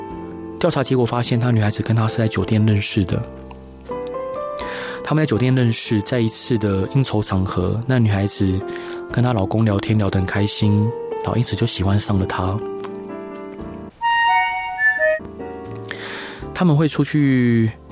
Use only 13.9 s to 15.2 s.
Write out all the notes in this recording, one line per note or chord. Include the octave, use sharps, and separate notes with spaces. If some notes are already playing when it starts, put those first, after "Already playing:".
A#5
F#5
A6
D#5